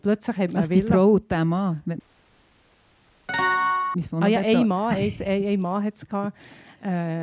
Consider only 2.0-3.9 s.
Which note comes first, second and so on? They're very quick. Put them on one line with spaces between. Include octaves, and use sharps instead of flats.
F#5 A#5 F#4